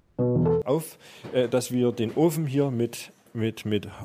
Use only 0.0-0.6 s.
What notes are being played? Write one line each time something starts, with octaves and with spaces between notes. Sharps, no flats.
B2
E2
A4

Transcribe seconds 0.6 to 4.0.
auf, äh, dass wir den Ofen hier mit mit, mit,